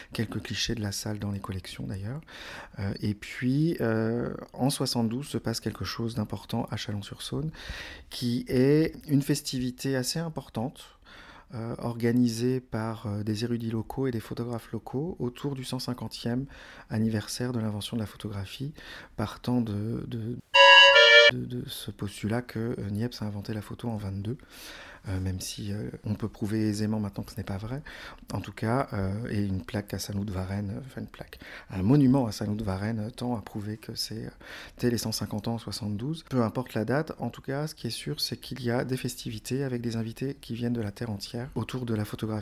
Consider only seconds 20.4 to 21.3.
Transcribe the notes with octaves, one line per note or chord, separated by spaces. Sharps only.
C#5 A#5 B5
A#4 D5